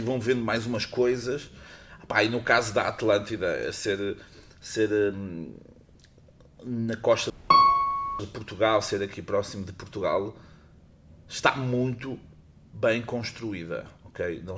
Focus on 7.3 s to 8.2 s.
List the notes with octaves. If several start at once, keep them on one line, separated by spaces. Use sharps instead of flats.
C#6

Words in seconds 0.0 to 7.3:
e vão vendo mais umas coisas Pá, e no caso da Atlântida, ser, ser hum, na costa